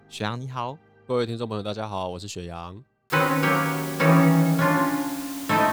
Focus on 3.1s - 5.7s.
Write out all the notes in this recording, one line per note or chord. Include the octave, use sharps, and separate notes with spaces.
D#3 C4 C#4 B4 D#5
F#3 A#3 G4 C#5
D#3 E3 G3 C#4 D#4
C#4 D4 F4
A3 D#4 E4 D#5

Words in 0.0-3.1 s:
雪阳你好，各位听众朋友，大家好，我是雪阳。